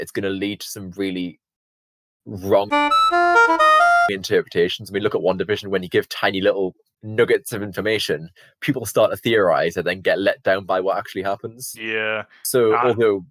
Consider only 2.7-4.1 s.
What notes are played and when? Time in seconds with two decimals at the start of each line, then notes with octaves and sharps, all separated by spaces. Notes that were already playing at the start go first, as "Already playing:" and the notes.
2.72 D4
2.91 E6
3.12 F4
3.35 A#4
3.48 E4
3.59 D#5
3.80 F5